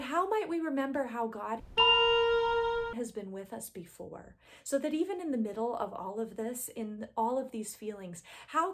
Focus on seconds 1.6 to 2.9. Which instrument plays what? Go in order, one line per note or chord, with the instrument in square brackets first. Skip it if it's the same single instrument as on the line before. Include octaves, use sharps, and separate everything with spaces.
[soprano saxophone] A#4 [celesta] B5 F7